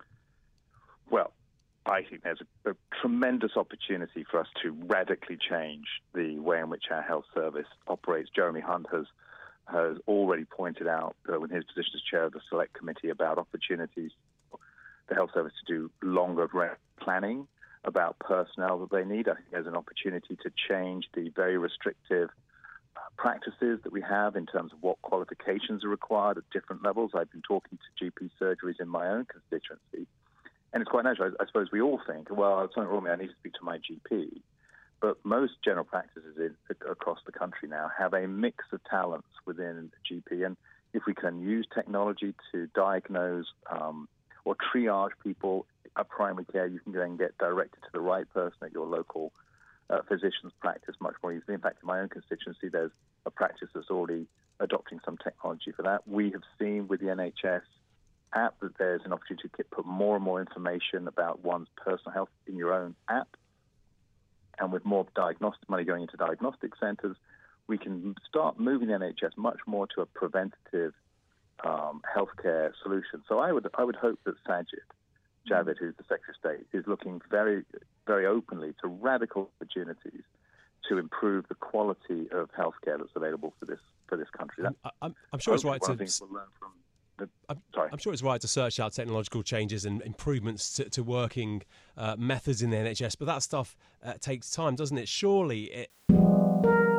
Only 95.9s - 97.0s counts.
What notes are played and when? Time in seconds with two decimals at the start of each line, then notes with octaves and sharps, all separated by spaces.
96.09 F3 G3 G#3 B3
96.64 A#4